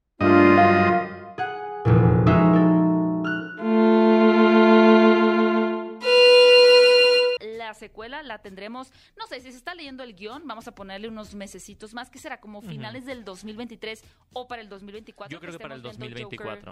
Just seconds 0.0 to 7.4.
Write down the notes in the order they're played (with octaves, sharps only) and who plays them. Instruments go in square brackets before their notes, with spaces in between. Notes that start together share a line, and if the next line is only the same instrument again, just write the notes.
[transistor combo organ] G2 D#5 [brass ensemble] A3 A#3 D4 [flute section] F4
[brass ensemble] F#2 D3 F#3 [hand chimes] F5
[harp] G#4 F#5
F1 E2 A#2
G#3 C#4 D#4 F#4 C5 E5
A4 A#4
F6 F#6
[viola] A3 F4
[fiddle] B4 F6